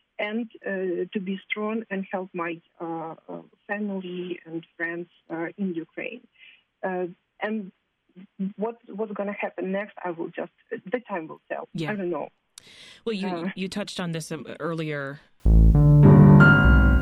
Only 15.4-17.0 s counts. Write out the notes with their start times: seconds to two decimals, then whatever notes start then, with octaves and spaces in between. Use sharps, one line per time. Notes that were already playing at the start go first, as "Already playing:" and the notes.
15.45 A1
15.75 D3
16.03 D#1 G2
16.40 G#1 F6
16.64 B1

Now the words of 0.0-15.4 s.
and to be strong and help my family and friends in Ukraine. and what what's going to happen next, I will just the time will tell. Yeah. I don't know. Well, you uh, you touched on this um, earlier.